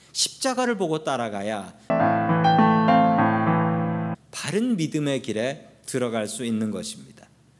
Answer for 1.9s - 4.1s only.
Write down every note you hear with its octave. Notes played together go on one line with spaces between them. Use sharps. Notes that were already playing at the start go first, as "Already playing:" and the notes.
Already playing: E3 A3 C4 D5 E5
A2 F5
E3
G5
A3
C4 F5
A2
E3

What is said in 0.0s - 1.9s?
십자가를 보고 따라가야